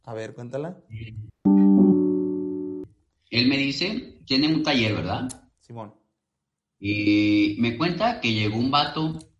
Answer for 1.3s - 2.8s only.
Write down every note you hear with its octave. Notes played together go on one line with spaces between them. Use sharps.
G3 D4
F#3